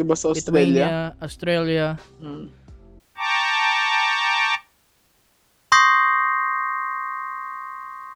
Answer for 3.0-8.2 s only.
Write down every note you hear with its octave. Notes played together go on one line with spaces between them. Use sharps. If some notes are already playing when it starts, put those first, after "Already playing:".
G5 A5 A#5 C#6 D6
C6 C#6 D#6 G6 A#6 C7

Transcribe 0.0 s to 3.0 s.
diba sa Australia? Lithuania, Australia. Mm.